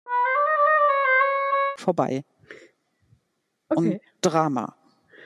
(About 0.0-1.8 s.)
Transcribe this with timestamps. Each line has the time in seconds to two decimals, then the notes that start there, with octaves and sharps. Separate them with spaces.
0.09 B4
0.25 C5
0.35 D5
0.46 D#5
0.56 D5
0.67 D#5
0.78 D5
0.89 C#5
1.05 C5
1.21 C#5
1.52 C#5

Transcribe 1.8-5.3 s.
vorbei. Okay. Und Drama.